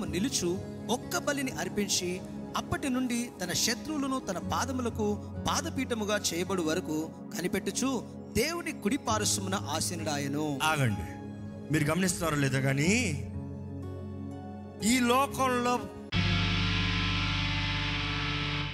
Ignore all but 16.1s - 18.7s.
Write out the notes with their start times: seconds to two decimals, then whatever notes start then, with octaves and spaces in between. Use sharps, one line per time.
16.14 G1 D3 F3 C#4